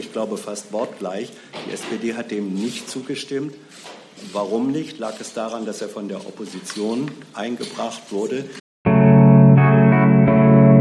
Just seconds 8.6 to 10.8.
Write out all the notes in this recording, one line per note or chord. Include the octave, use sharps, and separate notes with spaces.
C#3 F#3 A3
C#3 F#3 A3 F#4 G#4
E4 F#4
C#3 F#3 A3 E4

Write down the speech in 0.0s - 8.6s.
Ich glaube fast wortgleich. Die SPD hat dem nicht zugestimmt. Warum nicht? Lag es daran, dass er von der Opposition eingebracht wurde?